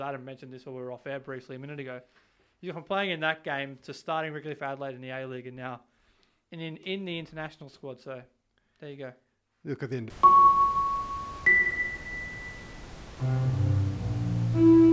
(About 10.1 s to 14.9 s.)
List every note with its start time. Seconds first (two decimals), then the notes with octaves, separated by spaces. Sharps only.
10.23 C#6
11.46 B6
13.19 C3
13.50 G2
13.93 A#1
14.55 E4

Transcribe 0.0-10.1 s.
Adam mentioned this while we were off air briefly a minute ago. He's gone from playing in that game to starting regularly for Adelaide in the A League and now in, in in the international squad. So there you go. look at the end.